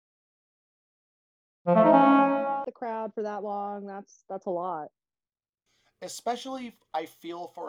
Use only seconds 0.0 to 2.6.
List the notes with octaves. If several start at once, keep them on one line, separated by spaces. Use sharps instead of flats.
F3
A3
D#4
C#4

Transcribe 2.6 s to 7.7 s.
the crowd for that long. That's that's a lot. Especially, I feel for